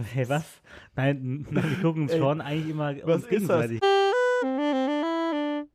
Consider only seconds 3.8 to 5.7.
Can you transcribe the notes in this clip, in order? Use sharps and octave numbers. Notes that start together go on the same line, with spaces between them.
G4
B4
C4
D4
C4
D4
E4
D4